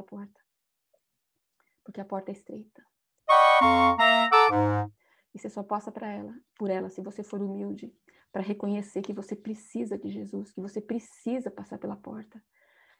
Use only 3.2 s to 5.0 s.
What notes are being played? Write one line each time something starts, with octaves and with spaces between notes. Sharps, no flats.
D5 D#5 F#5 G5 B5 C#6
F2 C4 F5 A#5 C#6
A#3 E5 A#5
A4 F#5 A5 A#5 D6 E6
G#2